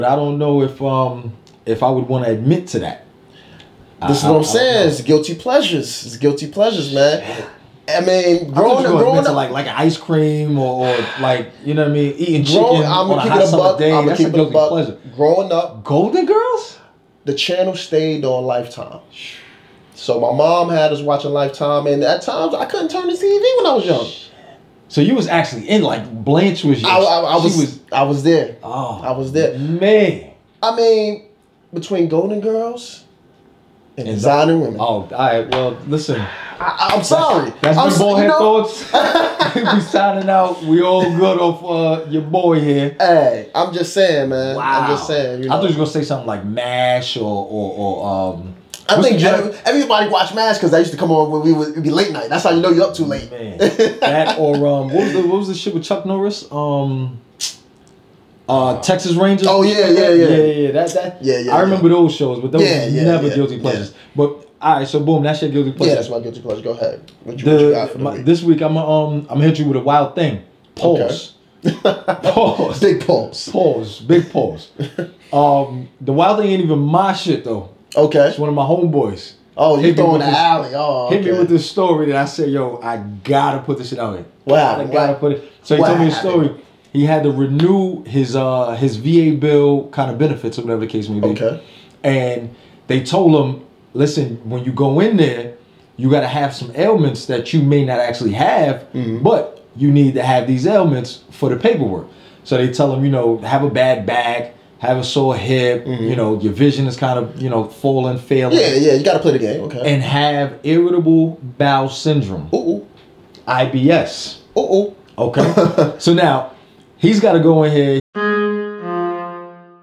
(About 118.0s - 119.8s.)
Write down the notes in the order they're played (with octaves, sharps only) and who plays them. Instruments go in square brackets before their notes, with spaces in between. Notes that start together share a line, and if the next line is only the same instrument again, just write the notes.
[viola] G#3
F3